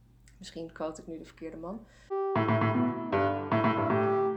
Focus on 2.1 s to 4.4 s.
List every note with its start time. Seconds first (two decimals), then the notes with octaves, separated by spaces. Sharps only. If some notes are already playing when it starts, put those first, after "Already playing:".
Already playing: G4
2.36 A2 E4
2.48 A2
2.61 A2
2.75 B2 E4
3.12 G2 D3
3.51 A2 E4
3.64 A2
3.77 G2
3.90 A2 G4